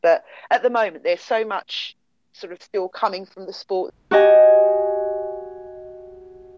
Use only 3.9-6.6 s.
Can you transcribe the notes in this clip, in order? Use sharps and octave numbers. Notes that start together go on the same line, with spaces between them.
F#4 G4 D#5 G#5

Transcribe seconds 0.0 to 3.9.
But at the moment, there's so much sort of still coming from the sport.